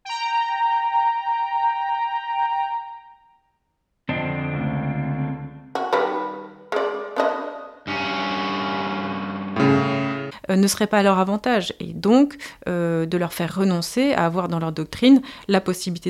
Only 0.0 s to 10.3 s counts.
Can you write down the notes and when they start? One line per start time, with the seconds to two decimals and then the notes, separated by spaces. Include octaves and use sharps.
0.05 G5 A#5
4.09 F2 D3 C4 D4 D#5
4.53 C#2 A3
5.75 F#4
5.93 D#3 G3 B4
6.72 G#3 D5
7.16 B3 D4 D#5
7.87 G2 C#4
9.56 A2 C#3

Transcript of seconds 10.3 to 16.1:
euh, ne serait pas à leur avantage et donc euh, de leur faire renoncer à avoir dans leur doctrine la possibilité